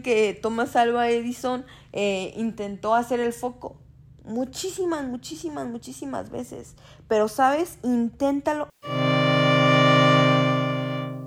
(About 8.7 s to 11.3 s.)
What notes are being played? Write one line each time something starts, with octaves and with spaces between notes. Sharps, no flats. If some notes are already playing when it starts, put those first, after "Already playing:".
C3 D#3 D5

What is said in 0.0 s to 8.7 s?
que Thomas Alva Edison eh, intentó hacer el foco? Muchísimas, muchísimas, muchísimas veces. Pero, ¿sabes? Inténtalo